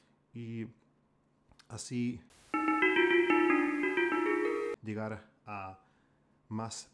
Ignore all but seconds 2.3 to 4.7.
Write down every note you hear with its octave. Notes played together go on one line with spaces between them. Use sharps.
D#4
D#4
F#4
F4
F4
D#4
D4
F#4
F4
D#4
G#4
A#4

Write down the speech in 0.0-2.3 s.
y así